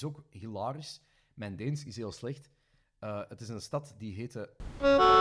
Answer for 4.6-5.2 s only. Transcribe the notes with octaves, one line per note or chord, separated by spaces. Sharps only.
C#4
F#4 A4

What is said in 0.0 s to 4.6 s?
ook hilarisch. Mijn Deens is heel slecht. Eh, het is een stad die heette